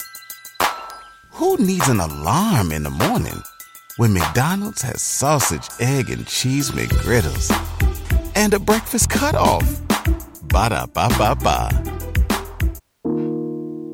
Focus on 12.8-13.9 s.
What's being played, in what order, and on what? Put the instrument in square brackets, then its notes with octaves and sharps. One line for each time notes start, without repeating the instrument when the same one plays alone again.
[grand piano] D#3 A#3 F4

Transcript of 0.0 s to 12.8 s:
Who needs an alarm in the morning when McDonald's has sausage, egg, and cheese McGriddles and a breakfast cutoff? Ba da ba ba ba.